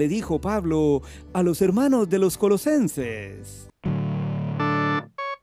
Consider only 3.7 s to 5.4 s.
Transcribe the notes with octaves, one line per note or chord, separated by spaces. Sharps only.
A2 D3 F#3
D4 A4
C#5